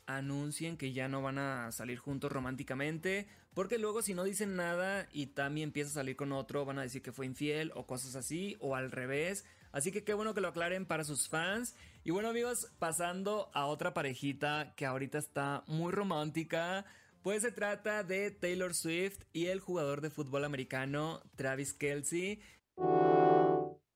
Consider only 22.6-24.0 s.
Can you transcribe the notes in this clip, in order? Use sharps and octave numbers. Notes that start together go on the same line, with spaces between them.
F2 D3 E3 F#4 G4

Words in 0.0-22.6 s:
anuncien que ya no van a salir juntos románticamente, porque luego si no dicen nada y Tammy empieza a salir con otro, van a decir que fue infiel o cosas así, o al revés. Así que qué bueno que lo aclaren para sus fans. Y bueno amigos, pasando a otra parejita que ahorita está muy romántica. Pues se trata de Taylor Swift y el jugador de fútbol americano Travis Kelsey.